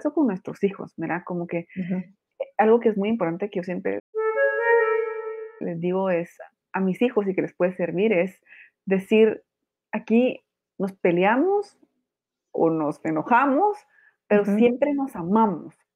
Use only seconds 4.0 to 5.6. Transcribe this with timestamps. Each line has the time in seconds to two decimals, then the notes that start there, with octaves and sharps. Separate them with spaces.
4.15 A4
4.36 C#5
4.57 A#4
4.78 A4